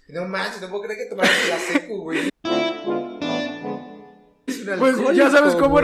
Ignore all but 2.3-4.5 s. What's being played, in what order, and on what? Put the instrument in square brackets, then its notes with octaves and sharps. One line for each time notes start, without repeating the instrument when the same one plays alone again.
[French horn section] D3 A3 C4 F4 [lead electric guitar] E4
[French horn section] D3 G#3 B3 F4
[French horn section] A2 E3 B3 [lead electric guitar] D4
[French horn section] F2 D3 F3 G#3 B3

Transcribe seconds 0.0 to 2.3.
No manches, no puedo creer que tomaras la secu, güey.